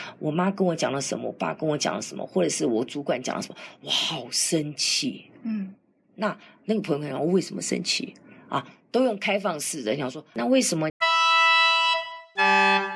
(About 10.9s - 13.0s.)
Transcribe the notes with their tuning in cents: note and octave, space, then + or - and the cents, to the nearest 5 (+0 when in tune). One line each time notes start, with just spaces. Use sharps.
E5 +0 B5 +0
G3 +0 A5 -45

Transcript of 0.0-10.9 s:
我妈跟我讲了什么，我爸跟我讲了什么，或者是我主管讲了什么，我好生气。”嗯，那那个朋友讲，我为什么生气啊？都用开放式的，想说那为什么？